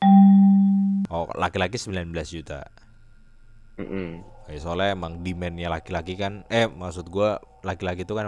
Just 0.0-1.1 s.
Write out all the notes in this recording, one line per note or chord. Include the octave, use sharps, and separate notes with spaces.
G3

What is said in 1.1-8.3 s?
Oh, laki-laki 19 juta. Mm-mm. Eh, soalnya emang demandnya laki-laki kan, eh maksud gua laki-laki itu kan